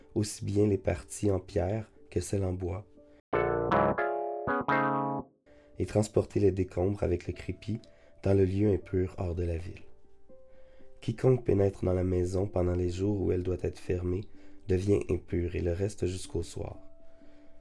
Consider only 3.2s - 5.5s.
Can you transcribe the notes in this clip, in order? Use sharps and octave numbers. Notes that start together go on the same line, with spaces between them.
A#1 D3 A4 F#5
C#2 G#2 E3 F#3
F4 G#4 C#5 D5 E5 F5
B3 C#4 G#4 F#5
C#3 A3 D#4 C5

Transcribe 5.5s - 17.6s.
et transporter les décombres avec le crépi dans le lieu impur hors de la ville. Quiconque pénètre dans la maison pendant les jours où elle doit être fermée devient impur et le reste jusqu'au soir.